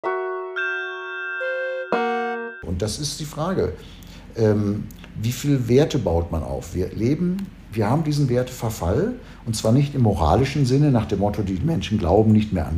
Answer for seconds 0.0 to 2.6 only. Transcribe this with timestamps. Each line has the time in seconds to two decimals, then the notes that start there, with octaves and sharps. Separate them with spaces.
0.04 F#4 A#4 E5
0.56 F6 G6 E7
1.40 C5
1.92 A#3 F#5